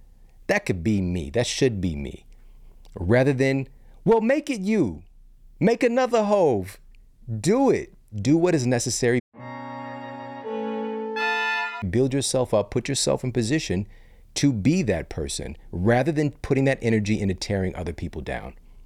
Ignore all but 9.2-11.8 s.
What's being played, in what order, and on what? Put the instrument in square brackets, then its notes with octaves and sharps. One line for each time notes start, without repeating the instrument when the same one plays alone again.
[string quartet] B2 C#4 A#5
[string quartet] A3 C#4 B4 [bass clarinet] A4
[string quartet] F5 B5 D#6 [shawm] A5